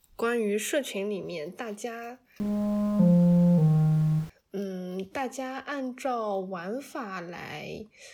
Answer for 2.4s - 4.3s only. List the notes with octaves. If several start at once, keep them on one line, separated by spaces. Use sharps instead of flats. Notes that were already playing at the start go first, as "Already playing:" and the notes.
Already playing: G#3
F3
D#3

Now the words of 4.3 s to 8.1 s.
嗯，大家按照玩法来，